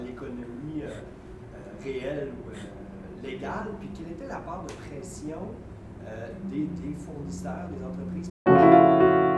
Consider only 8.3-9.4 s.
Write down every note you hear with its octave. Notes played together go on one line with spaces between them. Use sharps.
C#3 F3 A3 C#4 F#4
F4
E4
F4
F#4